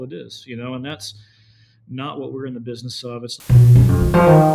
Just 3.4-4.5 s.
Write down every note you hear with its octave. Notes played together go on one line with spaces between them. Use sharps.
B2
F#2
F2
D#3
F3
D#3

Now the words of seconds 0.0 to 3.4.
it is, you know. And that's not what we're in the business of. It's